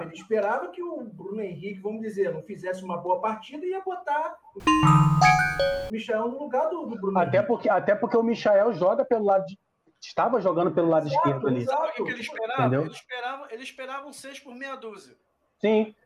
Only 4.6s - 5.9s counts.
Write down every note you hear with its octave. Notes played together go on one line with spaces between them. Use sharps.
D#4 C6 F7
D3 E3 D#6
F#5 G#5 D#6 G#6 C#7 D7
F#6 G6
C#5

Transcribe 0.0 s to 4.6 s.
ele esperava que o Bruno Henrique, vamos dizer, não fizesse uma boa partida e ia botar o